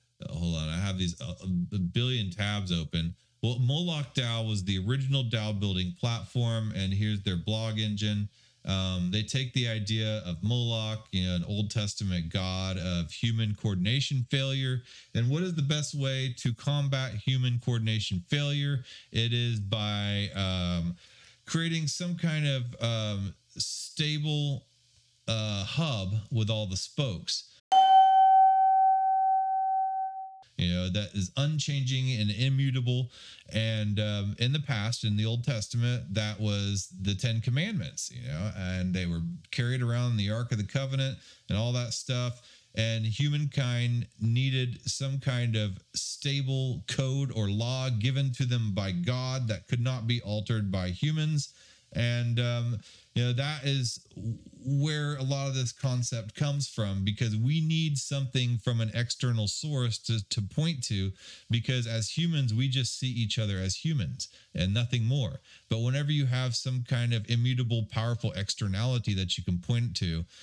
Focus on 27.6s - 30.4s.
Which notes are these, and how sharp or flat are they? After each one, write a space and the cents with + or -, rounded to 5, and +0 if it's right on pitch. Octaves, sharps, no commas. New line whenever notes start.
G5 -40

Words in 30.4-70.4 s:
You know that is unchanging and immutable. And um, in the past in the old testament that was the 10 commandments you know and they were carried around in the ark of the covenant and all that stuff. And humankind needed some kind of stable code or law given to them by god that could not be altered by humans and um, you know that is where a lot of this concept comes from because we need something from an external source to, to point to because as humans we just see each other as humans and nothing more. But whenever you have some kind of immutable powerful externality that you can point to